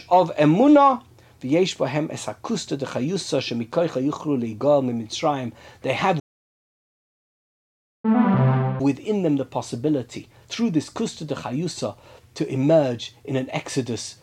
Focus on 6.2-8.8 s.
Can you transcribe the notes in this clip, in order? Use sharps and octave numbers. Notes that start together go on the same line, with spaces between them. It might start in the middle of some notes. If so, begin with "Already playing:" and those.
A3
B3
G3
C3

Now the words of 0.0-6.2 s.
of emuna, they have